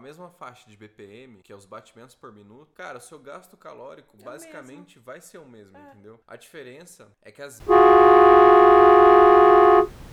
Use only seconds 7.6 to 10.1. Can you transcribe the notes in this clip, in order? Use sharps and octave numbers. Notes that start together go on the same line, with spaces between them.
F4 F#4 G#4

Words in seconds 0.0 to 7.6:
mesma faixa de BPM, que é os batimentos por minuto, cara, o seu gasto calórico É basicamente vai ser o mesmo, É. entendeu? A diferença é que às